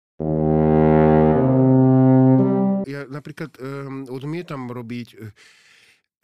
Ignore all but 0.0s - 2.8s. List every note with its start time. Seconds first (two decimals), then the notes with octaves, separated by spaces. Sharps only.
0.20 D#2
1.35 C3
2.38 G3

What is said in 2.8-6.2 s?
ja napríklad um, odmietam robiť um,